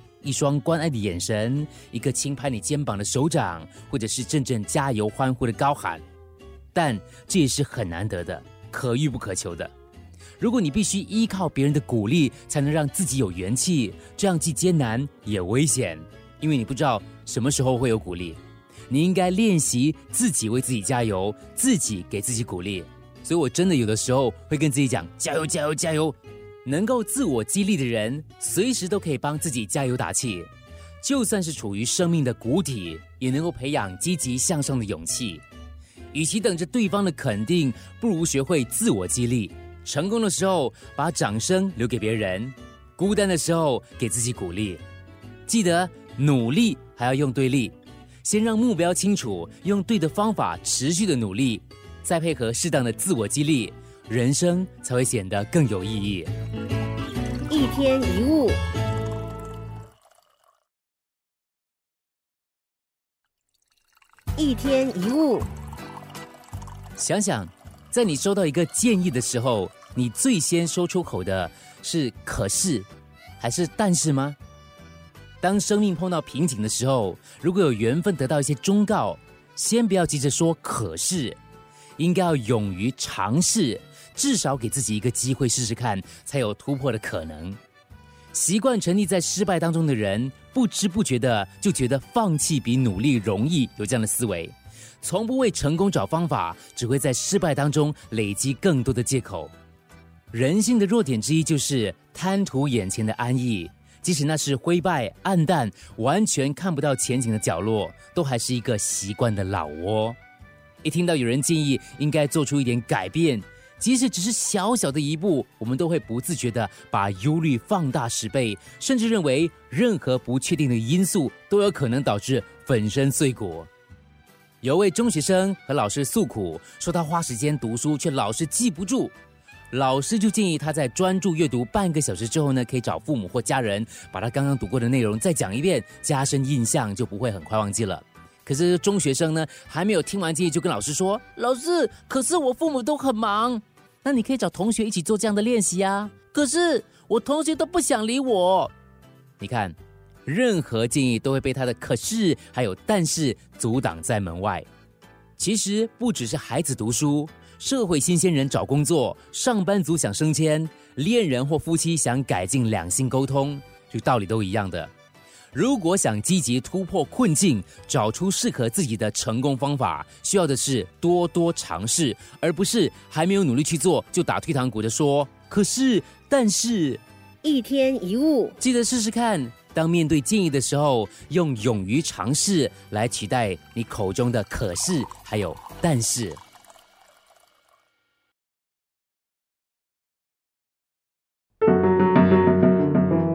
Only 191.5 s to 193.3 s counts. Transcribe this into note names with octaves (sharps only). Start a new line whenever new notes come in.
A4
F#2 F#4
F#3
F#3
F#2
F#3
F#2
F#2
D3
F#2
E3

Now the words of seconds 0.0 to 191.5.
一双关爱的眼神，一个轻拍你肩膀的手掌，或者是阵阵加油欢呼的高喊，但这也是很难得的，可遇不可求的。如果你必须依靠别人的鼓励才能让自己有元气，这样既艰难也危险，因为你不知道什么时候会有鼓励。你应该练习自己为自己加油，自己给自己鼓励。所以我真的有的时候会跟自己讲：加油，加油，加油。能够自我激励的人，随时都可以帮自己加油打气。就算是处于生命的谷底，也能够培养积极向上的勇气。与其等着对方的肯定，不如学会自我激励。成功的时候，把掌声留给别人；孤单的时候，给自己鼓励。记得努力还要用对力，先让目标清楚，用对的方法持续的努力，再配合适当的自我激励。人生才会显得更有意义。一天一物，一天一物。想想，在你收到一个建议的时候，你最先说出口的是“可是”还是“但是”吗？当生命碰到瓶颈的时候，如果有缘分得到一些忠告，先不要急着说“可是”，应该要勇于尝试。至少给自己一个机会试试看，才有突破的可能。习惯沉溺在失败当中的人，不知不觉的就觉得放弃比努力容易，有这样的思维，从不为成功找方法，只会在失败当中累积更多的借口。人性的弱点之一就是贪图眼前的安逸，即使那是灰败、暗淡、完全看不到前景的角落，都还是一个习惯的老窝。一听到有人建议应该做出一点改变。即使只是小小的一步，我们都会不自觉的把忧虑放大十倍，甚至认为任何不确定的因素都有可能导致粉身碎骨。有位中学生和老师诉苦，说他花时间读书却老是记不住，老师就建议他在专注阅读半个小时之后呢，可以找父母或家人把他刚刚读过的内容再讲一遍，加深印象，就不会很快忘记了。可是中学生呢，还没有听完建议，就跟老师说：“老师，可是我父母都很忙，那你可以找同学一起做这样的练习啊。”可是我同学都不想理我。你看，任何建议都会被他的“可是”还有“但是”阻挡在门外。其实不只是孩子读书，社会新鲜人找工作，上班族想升迁，恋人或夫妻想改进两性沟通，就道理都一样的。如果想积极突破困境，找出适合自己的成功方法，需要的是多多尝试，而不是还没有努力去做就打退堂鼓的说。可是，但是，一天一物，记得试试看。当面对建议的时候，用勇于尝试来取代你口中的可是，还有但是。